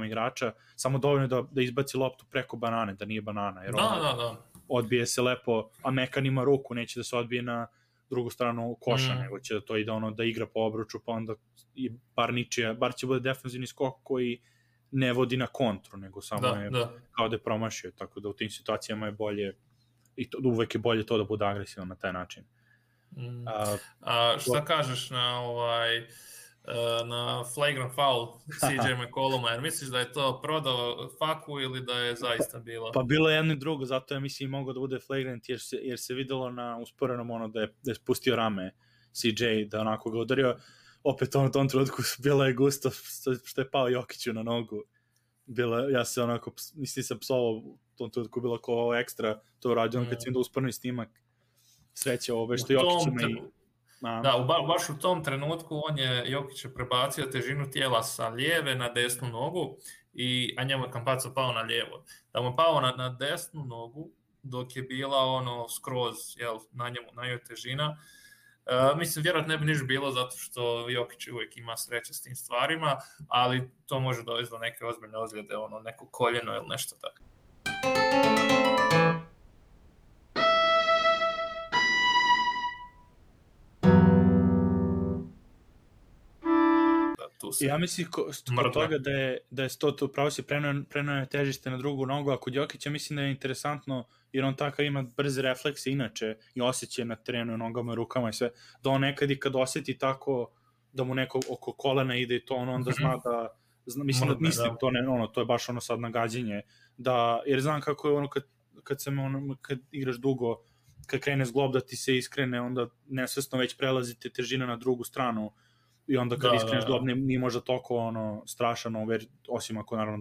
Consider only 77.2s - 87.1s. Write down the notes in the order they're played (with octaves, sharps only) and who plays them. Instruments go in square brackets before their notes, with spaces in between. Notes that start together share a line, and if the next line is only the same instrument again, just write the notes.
[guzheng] G5
C4
A4
C#4
A3
E5
C4
B5
D5
E3
[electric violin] E5
B5
[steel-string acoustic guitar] E2 G2 F#3 G3
[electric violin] D4 [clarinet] E4